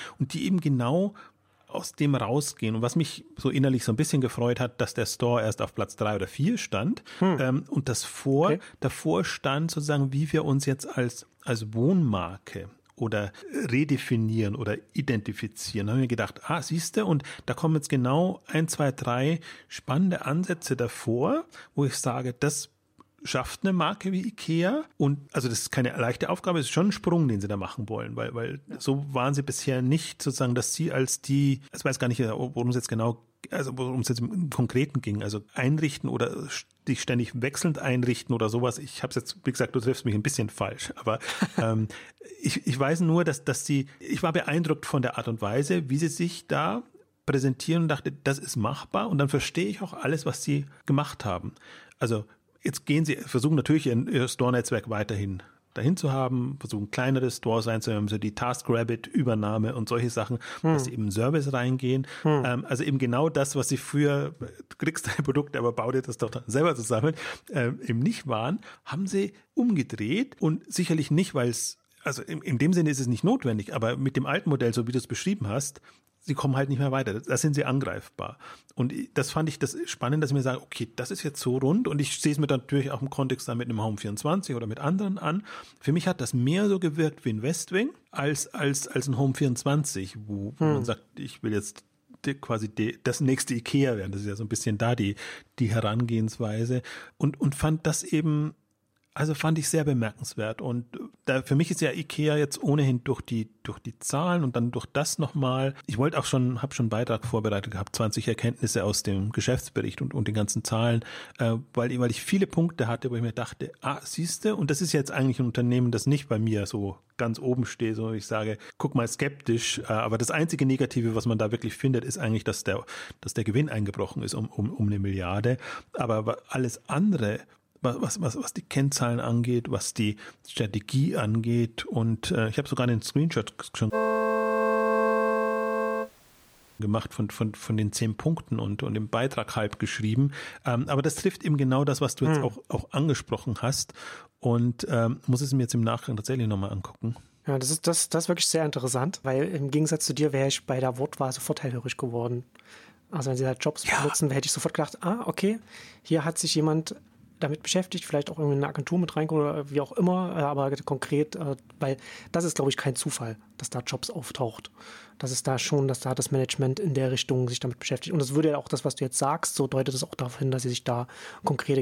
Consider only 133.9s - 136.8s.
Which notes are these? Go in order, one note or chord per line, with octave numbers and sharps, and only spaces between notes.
A3 C5